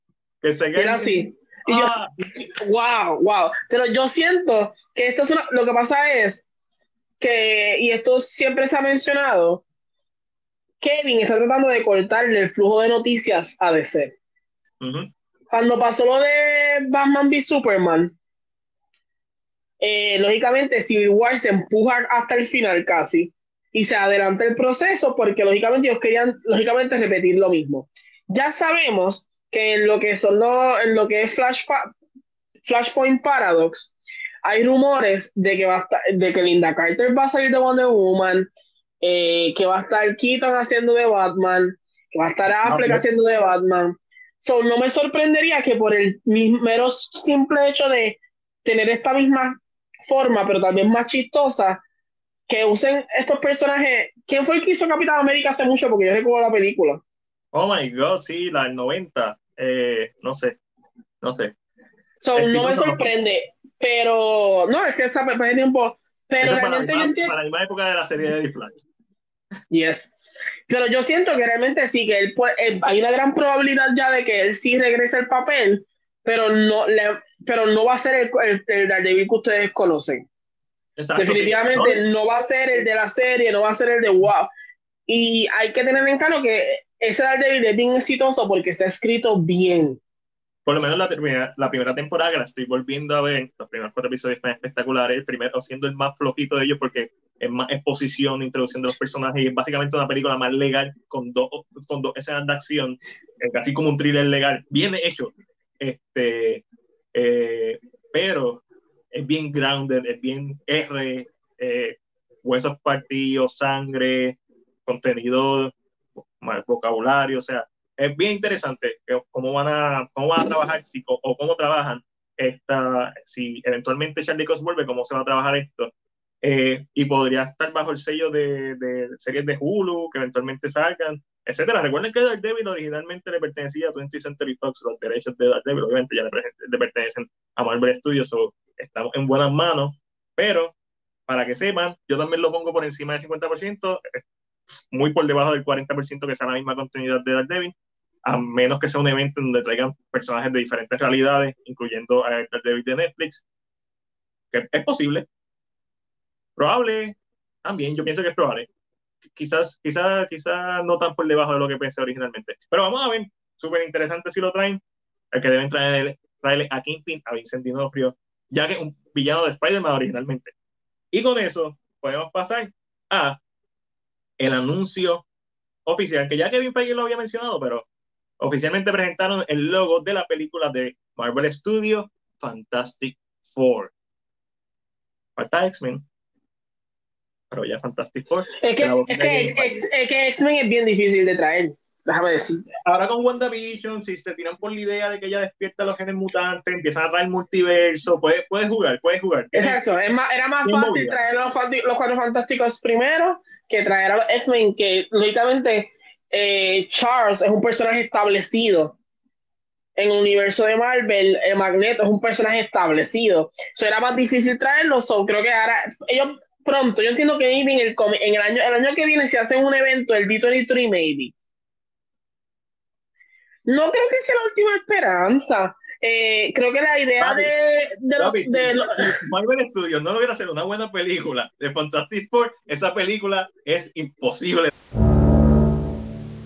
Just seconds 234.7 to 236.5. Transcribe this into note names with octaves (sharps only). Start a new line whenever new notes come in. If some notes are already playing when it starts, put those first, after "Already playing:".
A1 D2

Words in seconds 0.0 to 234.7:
Que se Era así. Y yo, ah. wow, wow. Pero yo siento que esto es una, lo que pasa es que, y esto siempre se ha mencionado, Kevin está tratando de cortarle el flujo de noticias a DC. Cuando pasó lo de Batman v Superman, eh, lógicamente Civil War se empuja hasta el final casi y se adelanta el proceso porque lógicamente ellos querían lógicamente repetir lo mismo. Ya sabemos que en lo que son en lo que es Flash, Flashpoint Paradox hay rumores de que va de que Linda Carter va a salir de Wonder Woman, eh, que va a estar Keaton haciendo de Batman, que va a estar Affleck haciendo de Batman. So, no me sorprendería que por el mero simple hecho de tener esta misma forma, pero también más chistosa, que usen estos personajes ¿Quién fue el que hizo Capitán América hace mucho? Porque yo recuerdo la película. Oh my god, sí, la del 90. Eh, no sé, no sé. no me sorprende, pero no, es que esa de tiempo. Pero realmente para, la para la misma época de la serie de Display. Yes. Pero yo siento que realmente sí, que él, hay una gran probabilidad ya de que él sí regrese al papel, pero no, le, pero no va a ser el, el, el Daredevil que ustedes conocen. Definitivamente ¿no? va a ser el de la serie, no va a ser el de Wow. Y hay que tener en claro que ese Daredevil es bien exitoso porque está escrito bien. Por lo menos la, primera, la primera temporada que la estoy volviendo a ver, los primeros cuatro episodios están espectaculares, el primero siendo el más flojito de ellos porque es más exposición, introducción de los personajes y es básicamente una película más legal con dos, con dos escenas de acción, eh, casi como un thriller legal, bien hecho. Este, eh, pero es bien grounded, es bien R, eh, huesos partidos, sangre, contenido, vocabulario, o sea, es bien interesante cómo van a, cómo van a trabajar si, o, cómo trabajan esta, si eventualmente Charlie Cox vuelve, cómo se va a trabajar esto. Eh, y podría estar bajo el sello de, de, series de Hulu que eventualmente salgan, etcétera. Recuerden que Daredevil originalmente le pertenecía a 20th Century Fox, los derechos de Daredevil obviamente ya le, pertenecen a Marvel Studios, o estamos en buenas manos, pero para que sepan, yo también lo pongo por encima del 50%, muy por debajo del 40% que sea la misma continuidad de Daredevil, a menos que sea un evento donde traigan personajes de diferentes realidades, incluyendo a Daredevil de Netflix, que es posible, probable, también, yo pienso que es probable. Quizás, quizás, quizás no tan por debajo de lo que pensé originalmente. Pero vamos a ver, súper interesante si lo traen. El que deben traer, traerle a Kingpin, a Vincent Dinofrio, ya que un villano de Spider-Man originalmente. Y con eso podemos pasar a el anuncio oficial, que ya Kevin Feige lo había mencionado, pero oficialmente presentaron el logo de la película de Marvel Studios Fantastic Four. Falta X-Men, pero ya Fantastic Four. Es que, es que, que X-Men es bien difícil de traer. Déjame decir. Ahora con WandaVision, si se tiran por la idea de que ella despierta los genes mutantes, empiezan a traer multiverso, puedes, puedes jugar, puedes jugar. Exacto, es más, era más fácil traer los, los cuatro fantásticos primero que traer a los X-Men, que lógicamente eh, Charles es un personaje establecido en el universo de Marvel, el Magneto es un personaje establecido. Eso era más difícil traerlo, so creo que ahora ellos pronto, yo entiendo que en el, en el año el año que viene si hacen un evento el D23 maybe no creo que sea la última esperanza. Eh, creo que la idea de, de, de, Marvel Studios no logra hacer una buena película de Fantastic Four, esa película es imposible